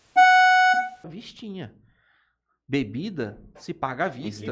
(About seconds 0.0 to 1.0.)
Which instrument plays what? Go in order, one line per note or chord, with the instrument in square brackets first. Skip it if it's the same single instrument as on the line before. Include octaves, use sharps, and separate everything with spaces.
[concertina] F#5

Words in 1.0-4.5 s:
vistinha. Bebida se paga à E vista.